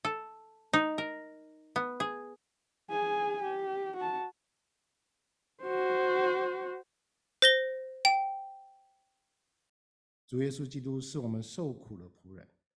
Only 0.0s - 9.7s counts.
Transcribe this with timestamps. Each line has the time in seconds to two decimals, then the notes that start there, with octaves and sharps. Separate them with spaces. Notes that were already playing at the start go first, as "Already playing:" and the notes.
0.05 A4
0.73 D#4
0.98 A#4
1.76 B3
2.00 G#4
2.90 G#4 G#5
3.42 G4
3.96 F#4 A5
5.63 F#4 C5
7.42 C5 A#6 G7
8.05 G5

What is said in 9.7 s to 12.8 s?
主耶稣基督是我们受苦的仆人。